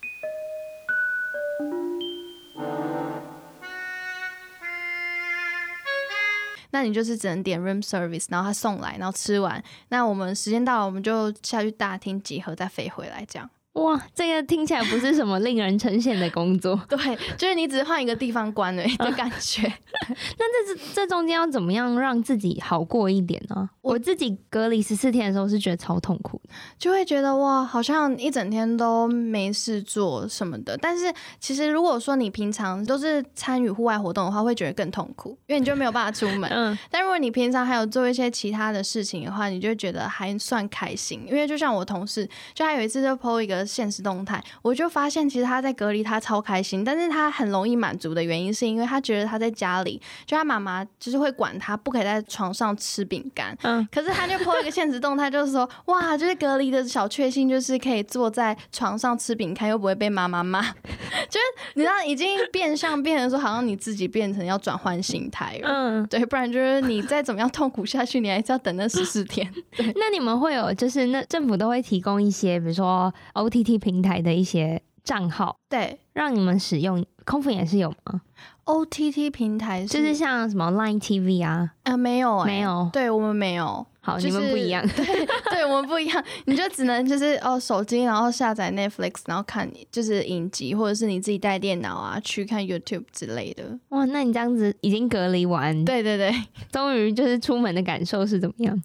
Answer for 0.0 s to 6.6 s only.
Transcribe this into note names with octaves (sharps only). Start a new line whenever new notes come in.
D#7
D#5
F#6
D5
D4
F4
G7
D3 E3 B3 C4 D4 D#4
F#4
F4
C#5
G#4